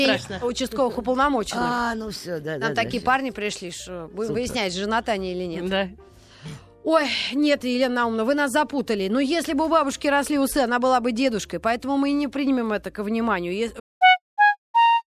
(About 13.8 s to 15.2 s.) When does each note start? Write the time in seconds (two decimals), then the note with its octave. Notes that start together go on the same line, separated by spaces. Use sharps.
14.02 F#5
14.38 G#5
14.75 A#5